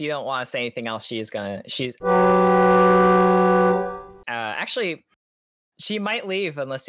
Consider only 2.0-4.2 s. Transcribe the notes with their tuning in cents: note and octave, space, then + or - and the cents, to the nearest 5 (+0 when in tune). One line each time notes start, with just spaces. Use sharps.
F#3 +0 G4 -10 B4 +10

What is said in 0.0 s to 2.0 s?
you don't want to say anything else she's gonna she's